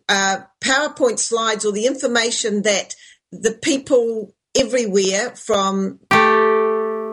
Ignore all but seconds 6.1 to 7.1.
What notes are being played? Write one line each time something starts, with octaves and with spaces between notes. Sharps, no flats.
A3 G4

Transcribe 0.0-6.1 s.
uh, PowerPoint slides or the information that the people everywhere from